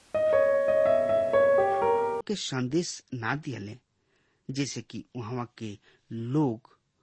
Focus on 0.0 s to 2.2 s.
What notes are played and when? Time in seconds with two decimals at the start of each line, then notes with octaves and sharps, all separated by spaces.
0.15 D#5
0.33 C#5
0.68 D#5
0.86 E5
1.09 E5
1.33 C#5
1.58 G4
1.82 A#4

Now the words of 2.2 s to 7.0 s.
के संदेश ना दियले जैसे कि वहाँ के लोग